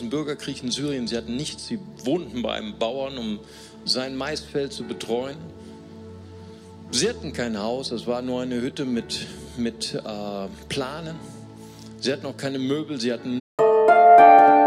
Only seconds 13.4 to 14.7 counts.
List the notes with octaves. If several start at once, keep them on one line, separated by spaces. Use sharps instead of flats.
A3 D#5
A3 F5
D4 G5
A5
D4